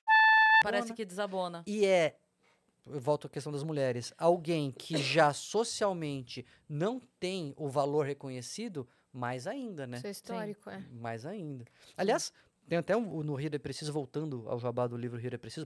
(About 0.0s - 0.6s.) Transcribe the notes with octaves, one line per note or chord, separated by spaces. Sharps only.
A5